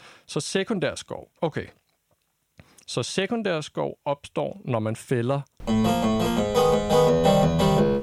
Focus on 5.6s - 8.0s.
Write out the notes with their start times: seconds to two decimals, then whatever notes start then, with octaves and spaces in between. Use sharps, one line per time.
5.68 A2
5.85 F3 A#3
6.03 A2
6.20 F3 A#3
6.37 G#2
6.55 D#3 G#3 B3
6.72 G#2
6.90 D#3 G#3 B3
7.07 E2
7.24 C3 D#3 G3
7.42 E2
7.59 C3 D#3 G3
7.77 C#2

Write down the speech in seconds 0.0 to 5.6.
Så sekundær skov, okay. Så sekundær skov opstår, når man fælder